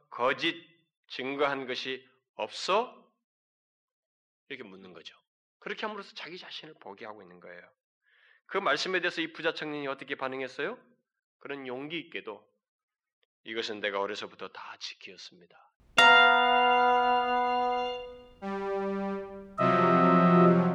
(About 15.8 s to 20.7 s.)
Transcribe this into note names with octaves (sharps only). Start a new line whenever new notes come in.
B3 F5 A#5
G3
C3 F3 F#3 D#5 E5